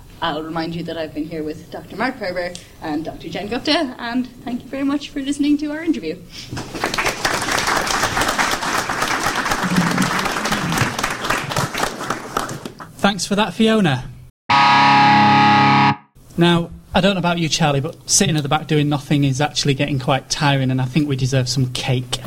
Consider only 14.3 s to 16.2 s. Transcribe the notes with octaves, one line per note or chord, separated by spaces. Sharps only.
G#2 C#3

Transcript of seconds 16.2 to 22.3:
Now, I don't know about you, Charlie, but sitting at the back doing nothing is actually getting quite tiring, and I think we deserve some cake.